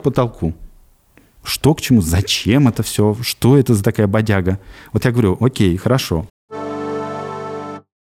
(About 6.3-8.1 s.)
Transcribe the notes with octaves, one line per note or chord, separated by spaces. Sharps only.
G2 D3 A3 A4